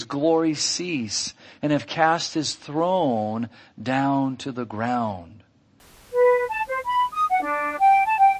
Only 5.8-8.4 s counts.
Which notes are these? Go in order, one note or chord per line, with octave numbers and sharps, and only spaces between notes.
B4
A5
C5
B5
D#6
F#5
D4
G5
A5
G5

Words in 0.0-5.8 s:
glory cease and have cast his throne down to the ground.